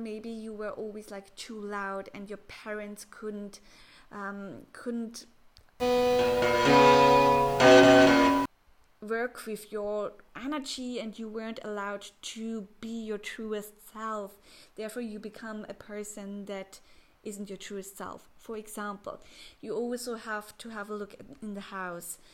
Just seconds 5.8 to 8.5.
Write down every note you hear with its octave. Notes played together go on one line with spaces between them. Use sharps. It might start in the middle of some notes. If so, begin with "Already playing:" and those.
Already playing: B3
A#2
A#2
C#3 B3
B2 C#4
B2
A#2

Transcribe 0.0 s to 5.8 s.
Maybe you were always like too loud and your parents couldn't um, couldn't